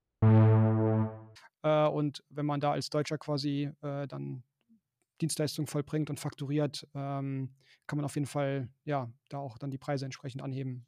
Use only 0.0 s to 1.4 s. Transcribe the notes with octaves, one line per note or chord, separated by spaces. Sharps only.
A2